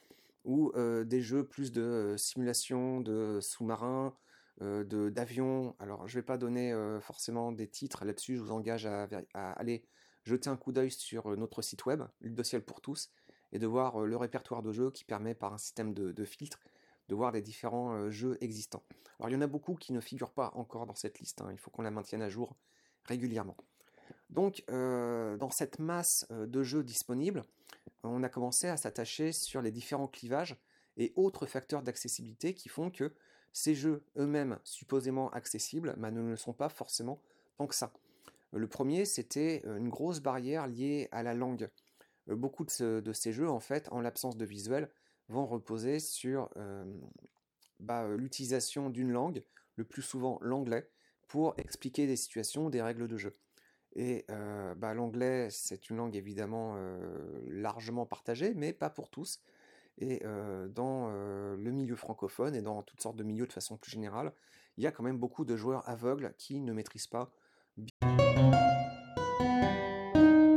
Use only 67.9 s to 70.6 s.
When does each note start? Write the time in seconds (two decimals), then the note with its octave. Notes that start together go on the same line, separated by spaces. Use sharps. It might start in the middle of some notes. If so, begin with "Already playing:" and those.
68.02 B2
68.19 C#5
68.36 C3
68.53 F5
69.17 B4
69.40 B3
69.62 G3
70.15 D#4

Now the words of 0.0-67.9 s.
ou euh, des jeux plus de simulation de sous-marins, d'avions. Alors, je ne vais pas donner forcément des titres là-dessus, je vous engage à, aller jeter un coup d'œil sur notre site web, Ludociel pour tous, et de voir le répertoire de jeux qui permet par un système de, filtre de voir les différents jeux existants. Alors il y en a beaucoup qui ne figurent pas encore dans cette liste, hein. il faut qu'on la maintienne à jour régulièrement. Donc, euh, dans cette masse euh, de jeux disponibles, on a commencé à s'attacher sur les différents clivages et autres facteurs d'accessibilité qui font que ces jeux eux-mêmes supposément accessibles bah, ne le sont pas forcément tant que ça. Le premier, c'était euh, une grosse barrière liée à la langue. Beaucoup de, ces jeux, en fait, en l'absence de visuel, vont reposer sur bah, l'utilisation d'une langue, le plus souvent l'anglais, pour expliquer des situations, des règles de jeu. Et euh, bah, l'anglais, c'est une langue évidemment euh, largement partagée, mais pas pour tous. Et euh, dans le milieu francophone et dans toutes sortes de milieux de façon plus générale, il y a quand même beaucoup de joueurs aveugles qui ne maîtrisent pas